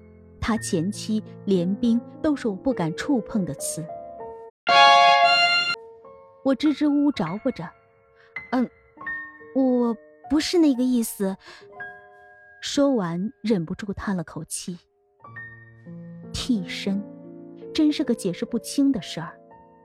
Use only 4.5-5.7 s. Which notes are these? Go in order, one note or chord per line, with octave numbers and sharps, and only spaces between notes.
C#5 F5 G#5
F6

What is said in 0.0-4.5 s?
他前妻连兵都是我不敢触碰的刺。